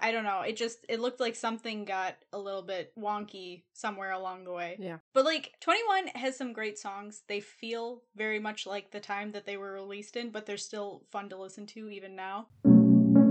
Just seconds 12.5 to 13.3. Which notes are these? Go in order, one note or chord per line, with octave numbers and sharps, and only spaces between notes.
B2 F#3 A3 C#4
A3 C#4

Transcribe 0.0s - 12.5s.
I don't know. It just it looked like something got a little bit wonky somewhere along the way. Yeah. But like 2NE1 has some great songs. They feel very much like the time that they were released in, but they're still fun to listen to even now.